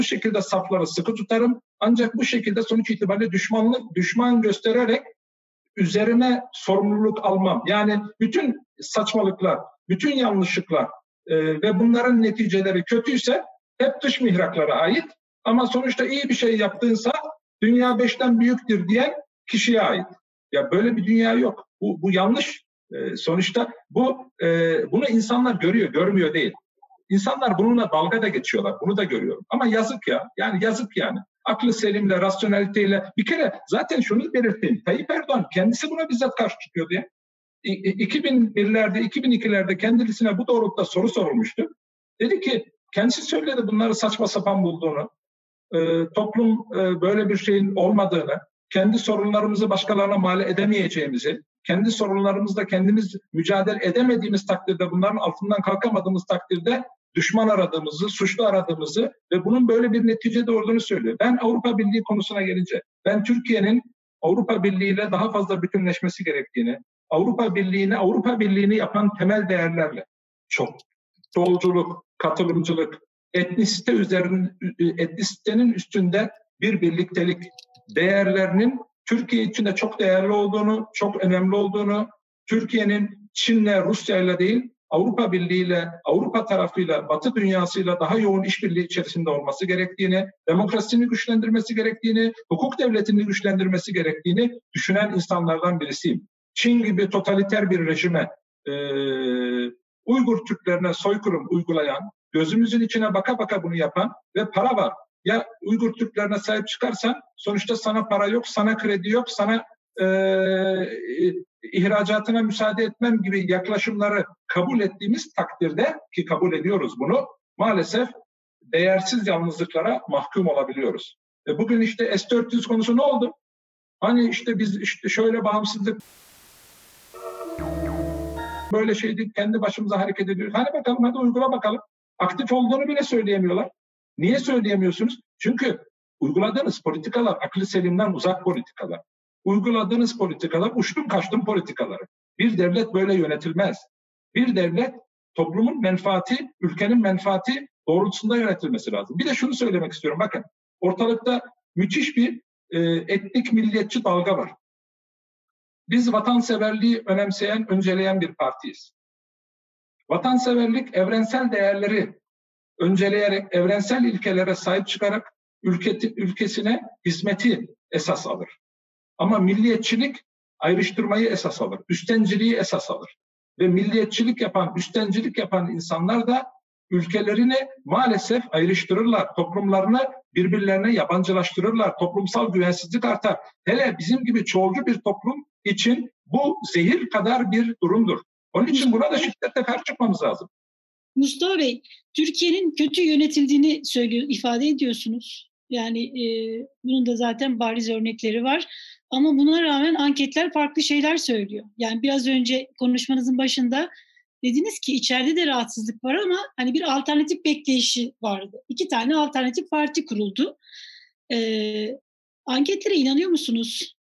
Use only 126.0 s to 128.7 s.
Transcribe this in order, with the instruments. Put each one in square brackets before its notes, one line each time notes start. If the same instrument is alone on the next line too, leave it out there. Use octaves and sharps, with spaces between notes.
[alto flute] F#4 [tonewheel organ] A#4 D5 E5
[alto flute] E4 [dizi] F4
[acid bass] D2 [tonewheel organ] D3 E3 D#4 [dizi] D#5
[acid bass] D2
[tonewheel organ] F5 G#5 [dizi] A#5